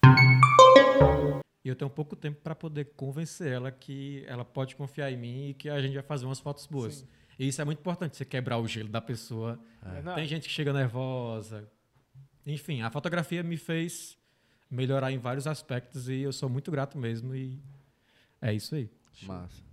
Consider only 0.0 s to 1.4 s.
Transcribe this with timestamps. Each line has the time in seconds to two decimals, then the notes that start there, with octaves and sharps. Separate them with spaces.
0.03 C3
0.17 C#7
0.43 D6
0.59 C5
0.76 C#4
1.00 D2